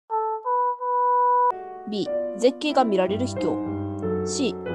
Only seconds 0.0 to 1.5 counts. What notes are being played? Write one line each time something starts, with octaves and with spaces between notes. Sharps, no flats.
A4
B4
B4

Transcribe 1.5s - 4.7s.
B、絶景が見られる秘境。C、